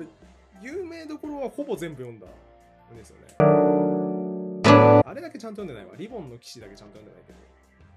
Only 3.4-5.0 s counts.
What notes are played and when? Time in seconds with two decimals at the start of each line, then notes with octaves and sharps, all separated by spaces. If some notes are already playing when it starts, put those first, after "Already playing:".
Already playing: D#3 F#3 A3 D4
4.64 A2 F#3 B3 D4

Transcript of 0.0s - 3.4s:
有名どころはほぼ全部読んだんですよね。